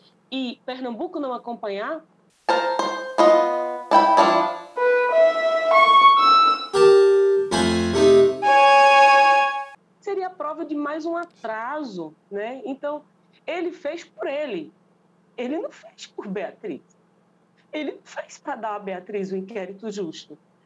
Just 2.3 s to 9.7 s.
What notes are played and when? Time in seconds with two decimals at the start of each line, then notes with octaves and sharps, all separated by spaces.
2.49 A#4 C5 A5
2.79 C5
3.18 B3 F4 D#5
3.91 D4 E4 G5 B5
4.17 F3 F#3 D4 E4
4.77 B4
5.12 E5
5.73 C#6
6.19 E6
6.74 G4 A#4 A5
7.52 F2 A3 F4 C5 G#5 B5
7.93 C3 A3 D#4
8.43 C#5 G#5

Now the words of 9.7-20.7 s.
seria prova de mais um atraso. Né? Então, ele fez por ele, ele não fez por Beatriz. Ele não fez para dar a Beatriz o um inquérito justo.